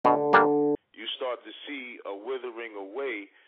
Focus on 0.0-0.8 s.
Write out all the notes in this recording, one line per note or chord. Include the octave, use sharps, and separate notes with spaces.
B2 D3
G3 A#3 D4